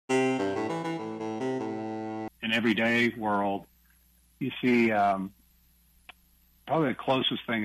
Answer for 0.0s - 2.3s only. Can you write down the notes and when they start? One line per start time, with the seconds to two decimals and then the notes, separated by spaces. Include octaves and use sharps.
0.09 C3
0.39 G2
0.55 A2
0.69 E3
0.84 E3
0.99 A2
1.19 A2
1.40 C3
1.60 A2